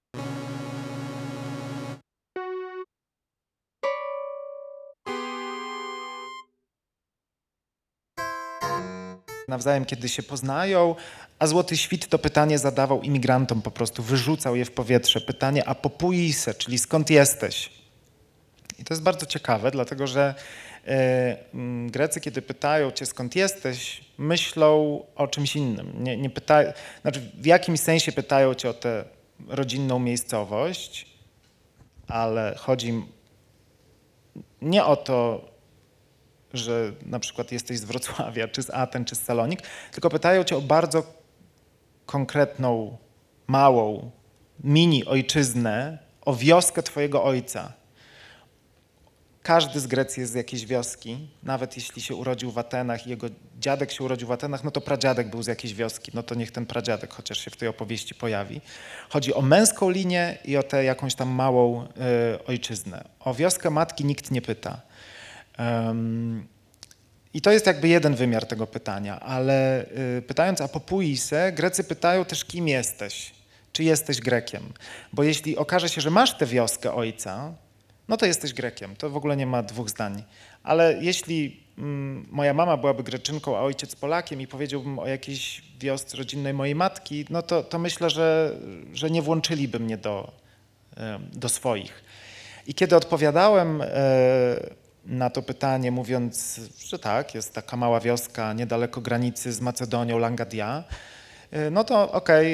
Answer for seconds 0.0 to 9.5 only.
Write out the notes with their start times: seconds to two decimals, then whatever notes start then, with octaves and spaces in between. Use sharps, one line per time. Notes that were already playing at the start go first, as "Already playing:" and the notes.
0.14 B2 D3 C#4
2.36 F#4
3.83 C#5 D5 B5 C#6
5.06 B3 G4 G#4 C6
8.18 E4 C5
8.61 C#2 G2 G#3 F4 A#5 C6
8.78 F#2
9.28 A4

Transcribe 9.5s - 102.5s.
nawzajem, kiedy się poznają, a Złoty Świt to pytanie zadawał imigrantom po prostu, wyrzucał je w powietrze. Pytanie a popuise, czyli skąd jesteś? I to jest bardzo ciekawe, dlatego że e, Grecy, kiedy pytają cię skąd jesteś, myślą o czymś innym. Nie, nie pytają, znaczy w jakimś sensie pytają cię o tę rodzinną miejscowość, ale chodzi nie o to, że na przykład jesteś z Wrocławia, czy z Aten, czy z Salonik, tylko pytają cię o bardzo konkretną, małą, mini ojczyznę, o wioskę twojego ojca. Każdy z Grecji jest z jakiejś wioski, nawet jeśli się urodził w Atenach i jego dziadek się urodził w Atenach, no to pradziadek był z jakiejś wioski, no to niech ten pradziadek chociaż się w tej opowieści pojawi. Chodzi o męską linię i o tę jakąś tam małą y, ojczyznę. O wioskę matki nikt nie pyta. Ym, I to jest jakby jeden wymiar tego pytania, ale y, pytając a popuise, Grecy pytają też kim jesteś, czy jesteś Grekiem. Bo jeśli okaże się, że masz tę wioskę ojca, no to jesteś Grekiem. To w ogóle nie ma dwóch zdań. Ale jeśli mm, moja mama byłaby Greczynką, a ojciec Polakiem i powiedziałbym o jakiejś wiosce rodzinnej mojej matki, no to, to myślę, że, że nie włączyliby mnie do, do swoich. I kiedy odpowiadałem e, na to pytanie, mówiąc, że tak, jest taka mała wioska niedaleko granicy z Macedonią, Langadia, e, no to okej,